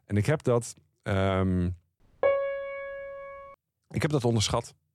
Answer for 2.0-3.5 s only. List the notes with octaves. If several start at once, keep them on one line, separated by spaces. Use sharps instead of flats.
C#5